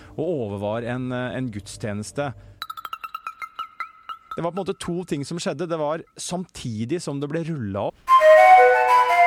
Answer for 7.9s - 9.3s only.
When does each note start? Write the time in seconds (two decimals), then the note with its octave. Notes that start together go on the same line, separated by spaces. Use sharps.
8.08 C6
8.20 D#5
8.37 F#5
8.58 B4
8.74 A5
8.88 B5
9.09 F5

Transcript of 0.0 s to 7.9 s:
og overvar en, en gudstjeneste. Det var på en måte to ting som skjedde. Det var samtidig som det ble rulla